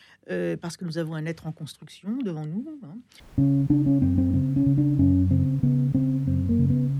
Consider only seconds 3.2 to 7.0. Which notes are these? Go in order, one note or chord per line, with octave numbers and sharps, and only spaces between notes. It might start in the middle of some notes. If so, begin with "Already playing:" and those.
C#3 C#4
C#3 D4
C#4
F#2 C4
C4
C#3 C4
C#4
C#3
D4
F#2 C#4
C#3 C4
C#3 B3
C#3 C4
F#2 C4
A#3
C#3
B3